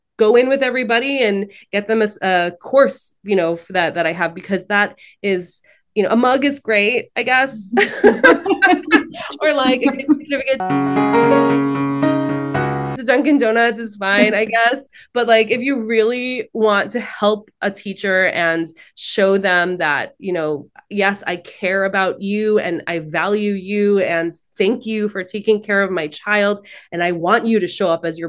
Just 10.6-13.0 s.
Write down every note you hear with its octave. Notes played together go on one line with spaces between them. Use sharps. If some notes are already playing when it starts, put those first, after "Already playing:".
Already playing: F#3 F#4
C#3
F#4
C#3 G#3 G#4
A#3 A#4
C#3
C#4 C#5
C#3
C#3
C#3 D#4 D#5
C#3
C#2 F#4 F#5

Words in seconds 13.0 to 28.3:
to Dunkin' Donuts is fine, I guess. But like if you really want to help a teacher and show them that, you know, yes, I care about you and I value you and thank you for taking care of my child and I want you to show up as your